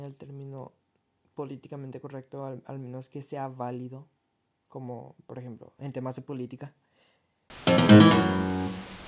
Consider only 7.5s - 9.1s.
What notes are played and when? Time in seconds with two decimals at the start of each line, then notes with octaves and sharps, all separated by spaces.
7.67 F2
7.78 E2
7.89 G#2
8.00 E3
8.11 F#2